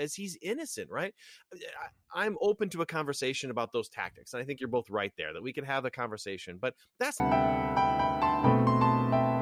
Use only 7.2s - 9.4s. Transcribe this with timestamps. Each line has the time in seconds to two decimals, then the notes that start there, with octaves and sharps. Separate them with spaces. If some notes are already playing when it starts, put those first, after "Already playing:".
Already playing: D2 C3 G3 B3 F#5 A5 B5
7.31 E5 G5
7.76 G5 B5
7.99 G5 B5
8.22 A5 C6
8.44 B2 A3 C4 G5 B5
8.67 C6
8.81 A5 C6
9.12 E5 G5